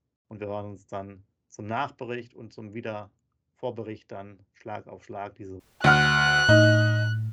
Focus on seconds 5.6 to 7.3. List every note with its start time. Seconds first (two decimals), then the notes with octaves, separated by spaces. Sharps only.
5.84 D2 F#5 F6 F#6
6.49 A2 D#4